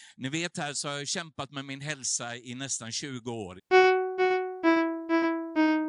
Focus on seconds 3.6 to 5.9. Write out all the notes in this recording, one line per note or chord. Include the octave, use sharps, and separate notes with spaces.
F#4
F#4
E4
E4
D#4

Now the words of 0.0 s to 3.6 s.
ni vet här så har jag kämpat med min hälsa i nästan 20 år.